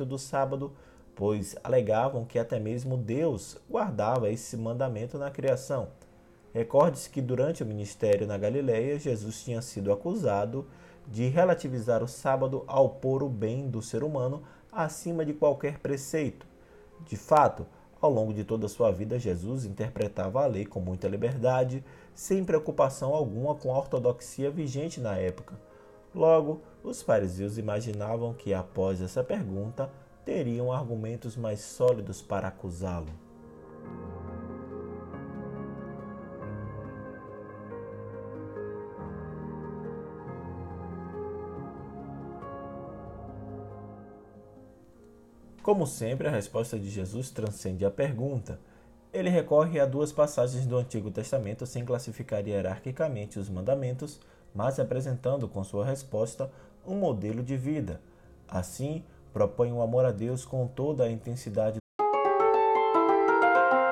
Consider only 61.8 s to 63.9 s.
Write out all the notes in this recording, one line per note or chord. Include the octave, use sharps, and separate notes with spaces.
G#4
C#5
G4
A4
A5
C6
E4
G4
A#4
F5
C5
C4